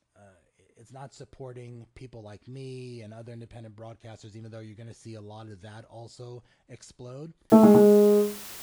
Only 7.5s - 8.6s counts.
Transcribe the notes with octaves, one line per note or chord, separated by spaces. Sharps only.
A3
G#3
G#3